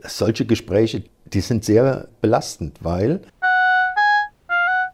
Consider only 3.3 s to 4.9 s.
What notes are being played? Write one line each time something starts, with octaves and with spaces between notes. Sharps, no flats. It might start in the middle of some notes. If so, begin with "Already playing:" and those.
F#5
G#5
F5
F#5